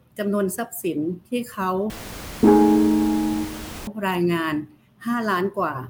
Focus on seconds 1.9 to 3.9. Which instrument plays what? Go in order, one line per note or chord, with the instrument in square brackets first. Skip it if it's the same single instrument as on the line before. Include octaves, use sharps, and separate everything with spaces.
[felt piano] A3 D#4 G#4 G#5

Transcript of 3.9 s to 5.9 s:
รายงาน 5 ล้านกว่า